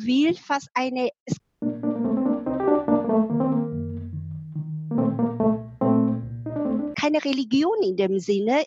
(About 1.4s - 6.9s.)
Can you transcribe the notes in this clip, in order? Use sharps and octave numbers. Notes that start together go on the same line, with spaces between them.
A#2 A#3 D4
A#3 D4
A#3
C2 A3 C4
C4
A#3 D4
C2 C4 D#4
G4
D4 F#4
C2 A#3 D4
A#3
A3
D#3 A#3
C4
A#3
F#2
D#3
D#3
A#3
A#2 A3 C4
A#3
C2 A3
A#2 A3 C4
C2
D#4
D4
C2 A3 C4
D4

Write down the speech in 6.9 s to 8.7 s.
keine Religion in dem Sinne,